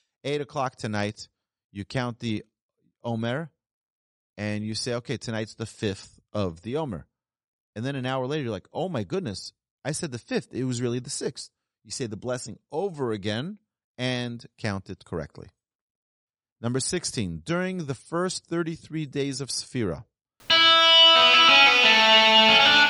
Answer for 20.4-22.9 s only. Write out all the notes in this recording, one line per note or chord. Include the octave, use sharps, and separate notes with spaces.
E4
B3
E4
C#4
B3
A3
C#4
C#4
D4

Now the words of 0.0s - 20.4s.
eight o'clock tonight, you count the Omer and you say, okay, tonight's the fifth of the Omer. And then an hour later, you're like, oh my goodness, I said the fifth. It was really the sixth. You say the blessing over again and count it correctly. Number 16, during the first 33 days of Sphira,